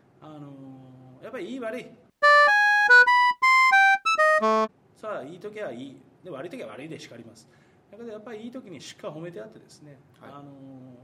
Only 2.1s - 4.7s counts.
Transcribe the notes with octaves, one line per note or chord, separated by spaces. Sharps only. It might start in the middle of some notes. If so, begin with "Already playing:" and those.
D5
G#5
B4
B5
C6
G5
E6
D#5
A3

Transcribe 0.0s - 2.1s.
あのーやっぱりいい悪い